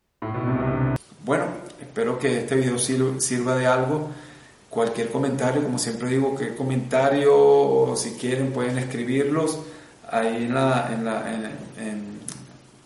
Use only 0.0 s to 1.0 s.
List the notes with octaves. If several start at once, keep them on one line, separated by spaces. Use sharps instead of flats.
A2
B2
C2 C3
C2 C3
D3